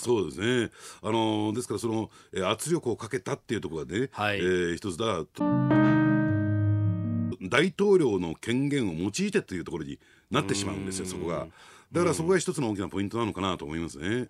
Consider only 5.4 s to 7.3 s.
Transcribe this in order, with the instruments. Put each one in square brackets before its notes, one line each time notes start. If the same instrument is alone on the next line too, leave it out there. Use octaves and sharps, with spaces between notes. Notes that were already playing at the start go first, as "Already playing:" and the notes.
Already playing: [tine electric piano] F#3 A#3 [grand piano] D4
[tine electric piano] C3
[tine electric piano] G#3 [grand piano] D#4
[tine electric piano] D#3
G#3
G#2
G#2
G#2
F3
A#3